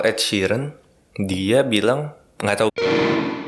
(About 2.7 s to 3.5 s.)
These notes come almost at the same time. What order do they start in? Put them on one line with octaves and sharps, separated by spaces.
A#4 F#4 D4 E4 C#4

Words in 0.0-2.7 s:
Ed Sheeran, dia bilang nggak tahu